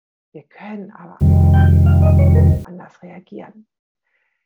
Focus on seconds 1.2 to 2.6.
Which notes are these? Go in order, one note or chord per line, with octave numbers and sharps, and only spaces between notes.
F2 C3 D#3 G3
G5
F5
D#5
C#5
A#4